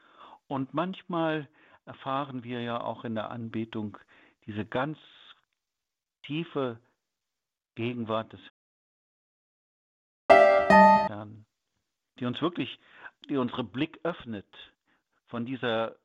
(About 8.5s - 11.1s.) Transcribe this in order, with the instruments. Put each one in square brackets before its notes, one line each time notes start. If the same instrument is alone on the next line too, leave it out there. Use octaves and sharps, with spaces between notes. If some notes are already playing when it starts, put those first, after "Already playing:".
[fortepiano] G4 E5 F5 [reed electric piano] D5
[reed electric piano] G3 A5 [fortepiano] D#5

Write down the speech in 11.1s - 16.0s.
Herrn, die uns wirklich, die unsere Blick öffnet von dieser